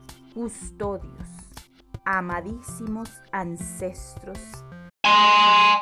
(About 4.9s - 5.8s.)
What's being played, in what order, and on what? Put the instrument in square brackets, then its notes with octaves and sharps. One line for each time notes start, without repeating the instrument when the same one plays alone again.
[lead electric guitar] G#5 C6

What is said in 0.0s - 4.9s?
custodios, amadísimos ancestros,